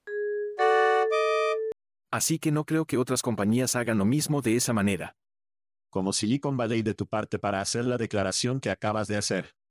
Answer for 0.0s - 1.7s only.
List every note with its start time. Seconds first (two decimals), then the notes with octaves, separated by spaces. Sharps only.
0.07 G#4
0.59 F#4 A4 D5 F#5
1.12 D#5 D6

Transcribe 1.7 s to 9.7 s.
Así que no creo que otras compañías hagan lo mismo de esa manera. Como Silicon Valley de tu parte para hacer la declaración que acabas de hacer.